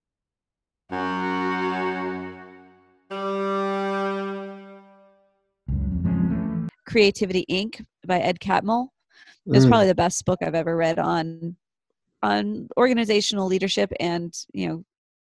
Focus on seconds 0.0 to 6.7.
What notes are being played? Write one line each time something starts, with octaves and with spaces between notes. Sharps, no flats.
F#2 F#4
G3
C#2 F#2
F2
F3 G#3 C4 C#4
E3 A3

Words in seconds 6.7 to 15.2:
Creativity Inc. by Ed Catmull. It's Mm, probably the best book I've ever read on on organizational leadership and you know